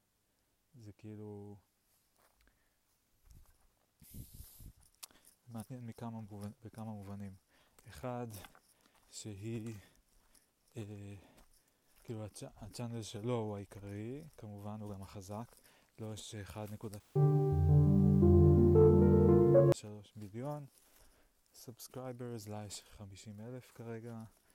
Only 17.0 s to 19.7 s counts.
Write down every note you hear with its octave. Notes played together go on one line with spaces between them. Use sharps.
D3 G4
D3
F2
D3
G3
D3
F2 F4
D3
A#3
D3 A4
G3
A#4
A#3
C#3 F4
C#3
C#5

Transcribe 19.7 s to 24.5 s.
מיליון subscribers, לה יש 50 אלף כרגע,